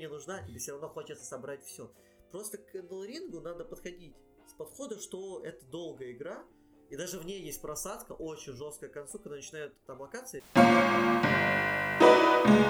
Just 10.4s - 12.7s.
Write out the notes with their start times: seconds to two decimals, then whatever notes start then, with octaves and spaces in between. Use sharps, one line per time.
10.56 G#1 A#2 C#5 F5 C#7
11.23 G1
12.00 D#4 E4 F#4 B4 D5 D#5
12.45 C#2 G#3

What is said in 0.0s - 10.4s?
не нужна, тебе все равно хочется собрать все. Просто к Elden надо подходить с подхода, что это долгая игра, и даже в ней есть просадка, очень жесткая к концу, когда начинает там локация